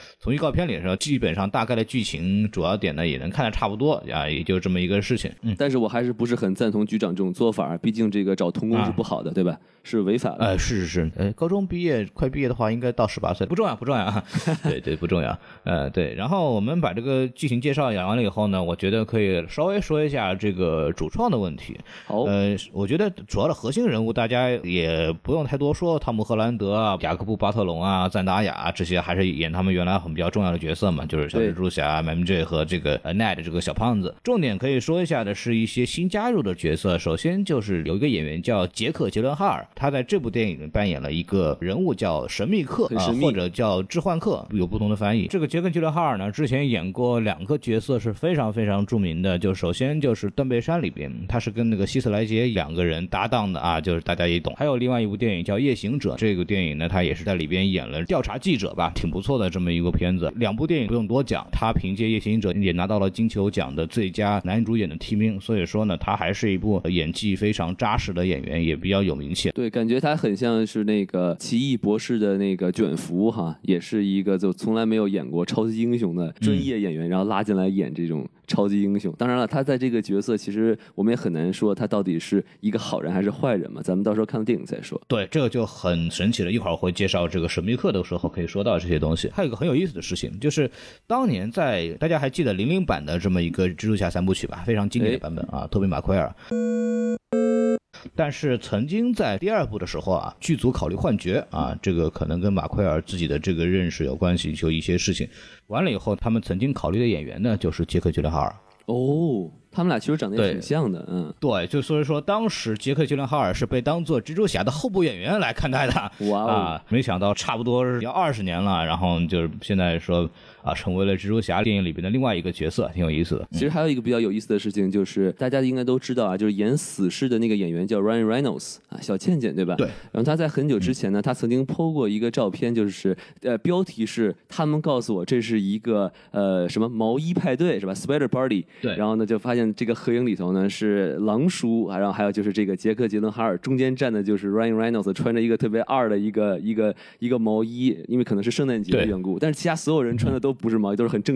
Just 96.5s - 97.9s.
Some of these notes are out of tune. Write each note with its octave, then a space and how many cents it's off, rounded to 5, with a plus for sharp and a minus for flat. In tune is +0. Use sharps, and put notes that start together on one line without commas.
A3 +20 B4 -30
A#3 +0 A4 +0 C5 +5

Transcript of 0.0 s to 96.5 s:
从预告片里说，基本上大概的剧情主要点呢也能看得差不多啊，也就这么一个事情。嗯。但是我还是不是很赞同局长这种做法，毕竟这个找童工是不好的，对吧？是违法的。呃，是是是，呃，高中毕业快毕业的话，应该到十八岁，不重要不重要啊，对对不重要，呃对，然后我们把这个剧情介绍讲完了以后呢，我觉得可以稍微说一下这个主创的问题。好，呃，我觉得主要的核心人物大家也不用太多说，汤姆·赫兰德啊、雅各布·巴特隆啊、赞达亚这些还是演他们原来很比较重要的角色嘛，就是小蜘蛛侠、MJ 和这个呃 Ned 这个小胖子。重点可以说一下的是一些新加入的角色，首先就是有一个演员叫杰克·杰伦哈尔，他在这部电影里扮演了一个人物叫神秘客啊、或者叫置换客，有不同的翻译。这个杰克·杰伦哈尔呢，之前前演过两个角色是非常非常著名的，就首先就是《断背山》里边，他是跟那个希斯莱杰两个人搭档的啊，就是大家也懂。还有另外一部电影叫《夜行者》，这个电影呢，他也是在里边演了调查记者吧，挺不错的这么一个片子。两部电影不用多讲，他凭借《夜行者》也拿到了金球奖的最佳男主演的提名，所以说呢，他还是一部演技非常扎实的演员，也比较有名气。对，感觉他很像是那个奇异博士的那个卷福哈，也是一个就从来没有演过超级英雄的专业演员，然后拉进来演这种超级英雄。当然了，他在这个角色其实我们也很难说他到底是一个好人还是坏人嘛，咱们到时候看到电影再说。对，这个就很神奇了。一会儿会介绍这个神秘客的时候可以说到这些东西。还有一个很有意思的事情，就是当年在大家还记得零零版的这么一个蜘蛛侠三部曲吧，非常经典的版本啊，托比马奎尔。